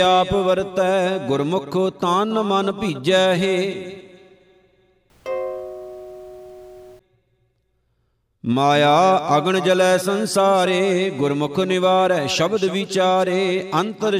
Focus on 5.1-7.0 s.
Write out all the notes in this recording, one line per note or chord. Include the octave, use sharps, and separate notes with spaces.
F#4 C5 D#5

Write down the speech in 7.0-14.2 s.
ਮਾਇਆ ਅਗਣ ਜਲੈ ਸੰਸਾਰੇ, ਗੁਰਮੁਖ ਨਿਵਾਰੈ ਸ਼ਬਦ ਵਿਚਾਰੇ, ਅੰਤਰ